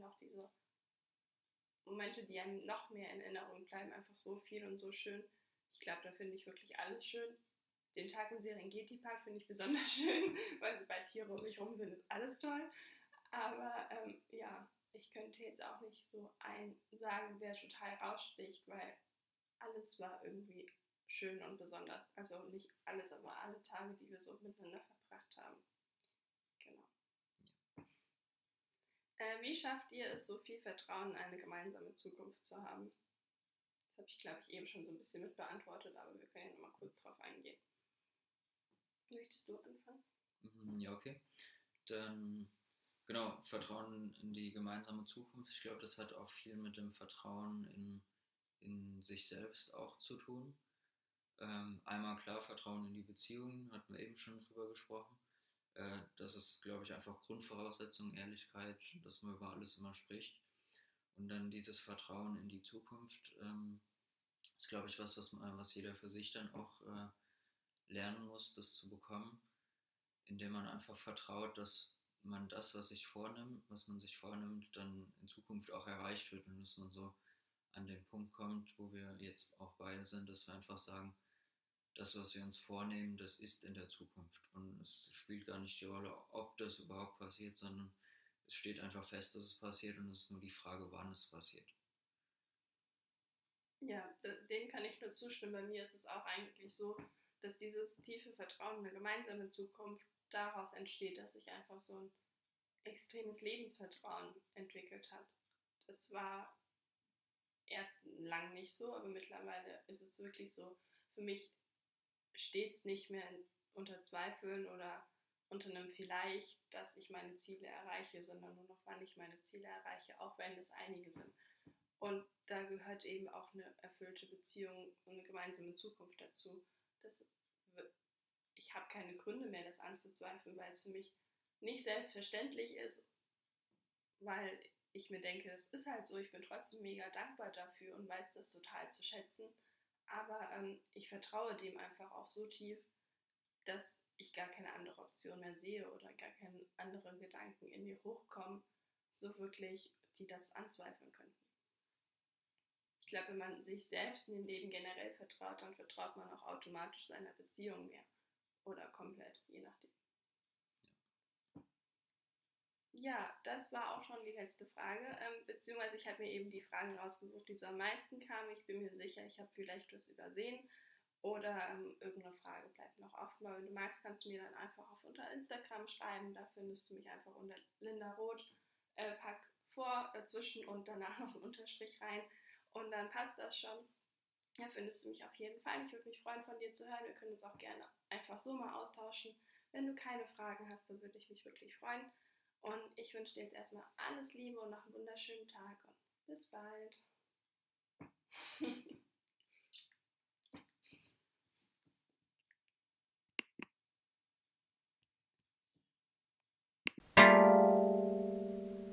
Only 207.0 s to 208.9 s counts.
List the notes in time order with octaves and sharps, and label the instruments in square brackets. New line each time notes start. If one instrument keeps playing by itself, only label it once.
[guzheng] G3 A3 A#3 F4 G#4 D5